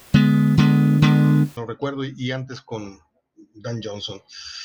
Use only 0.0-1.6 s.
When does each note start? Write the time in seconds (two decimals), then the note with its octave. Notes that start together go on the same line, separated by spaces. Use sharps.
0.14 D3 G#3 B3
0.58 D3 G#3 B3
1.02 D3 G#3 B3